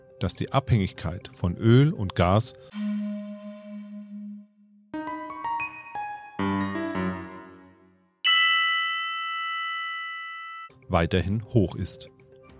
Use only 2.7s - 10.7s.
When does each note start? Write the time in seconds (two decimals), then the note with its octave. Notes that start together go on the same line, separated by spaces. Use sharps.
2.73 G#3
4.94 D#4
5.07 B5
5.30 C#6
5.44 A#5
5.60 D#7
5.95 G#5
6.39 G2
6.61 A#6
6.75 E4
6.95 F#2
8.25 E6 B6 E7 F#7